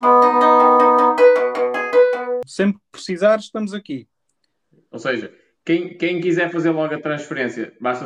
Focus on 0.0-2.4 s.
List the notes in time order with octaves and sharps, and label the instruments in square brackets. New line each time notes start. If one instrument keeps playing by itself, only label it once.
[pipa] G#3 [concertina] B3
[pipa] D#4
[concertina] B3
[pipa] D#4
D#3
D#4
D#4
B4
B2
B2
G#4
B4
B3